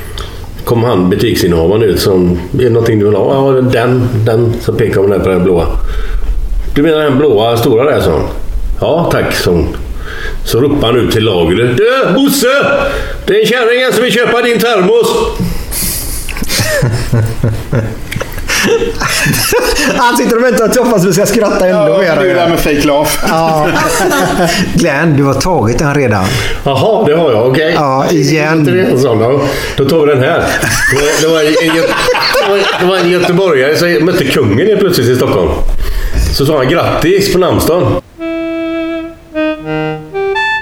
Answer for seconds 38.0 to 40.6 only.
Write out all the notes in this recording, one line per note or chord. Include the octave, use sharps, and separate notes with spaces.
E4
D#4
D#3
G4
A5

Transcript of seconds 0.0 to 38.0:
kom han butiksinnehavaren ut som, är det någonting du vill ha? Ja, den, den. Så pekade hon där på den blåa. Du menar den blåa stora där, sa hon. Ja, tack, hon. Så ropade han ut till lagret. Du, Bosse! Det är en kärring som vill köpa din termos. Han sitter och väntar och hoppas vi ska skratta ännu Ja, mer. det är där med fake laugh. Ja. Glenn, du har tagit den redan. Jaha, det har jag. Okej. Ja, igen. Då? Tar vi den här. Det var, en, Gö- det var, det var en göteborgare som mötte kungen helt plötsligt i Stockholm. Så sa han grattis på namnsdagen.